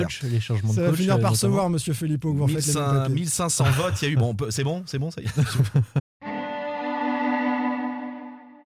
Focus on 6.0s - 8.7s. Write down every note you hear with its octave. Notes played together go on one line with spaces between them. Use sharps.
B3 D4